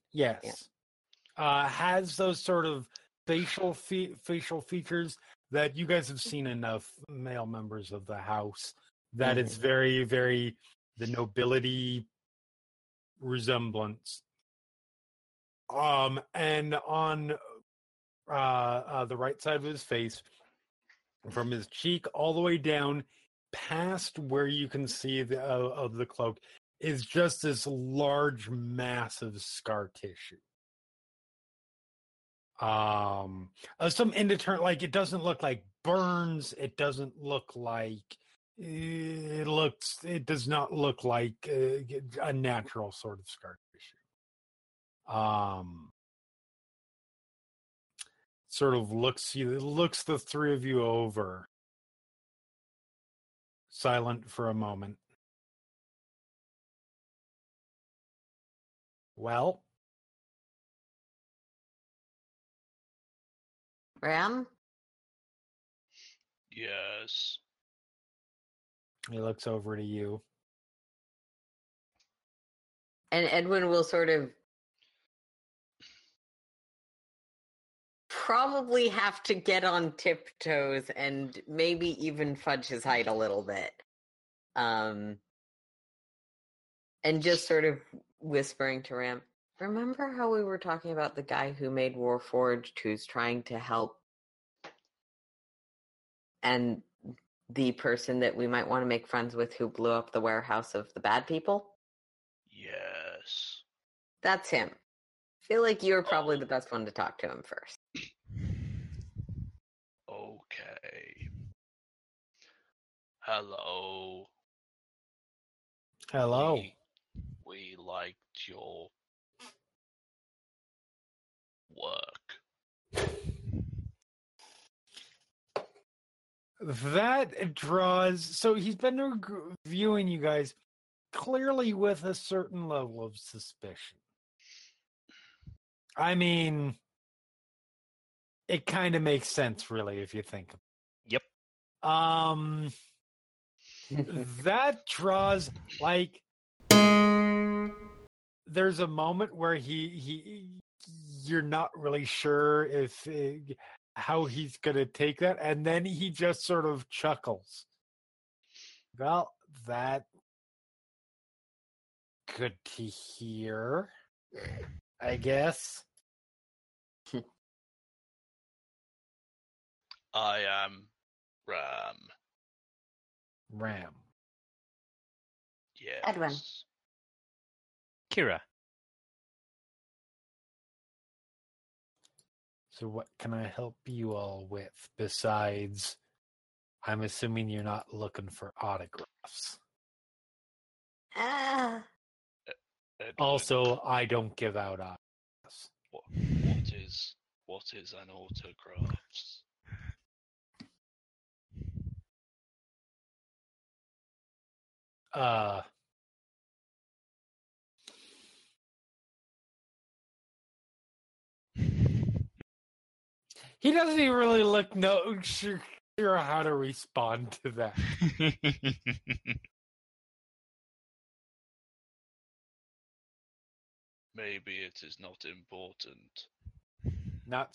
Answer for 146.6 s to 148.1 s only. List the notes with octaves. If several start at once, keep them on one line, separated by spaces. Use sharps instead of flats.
G#3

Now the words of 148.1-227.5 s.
there's a moment where he he you're not really sure if uh, how he's going to take that and then he just sort of chuckles well that good to hear i guess I am Ram. Ram. Yes. Edwin. Kira. So what can I help you all with besides I'm assuming you're not looking for autographs. Ah, Edwin, Also, I don't give out autographs. what, what is what is an autographs? Uh He doesn't even really look no sure, sure how to respond to that. Maybe it is not important. Not